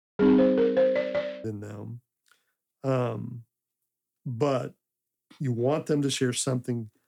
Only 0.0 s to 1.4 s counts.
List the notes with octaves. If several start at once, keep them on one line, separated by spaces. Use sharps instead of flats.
G3 C4 D#4 G#4
C5
A#4
C5
D5
D5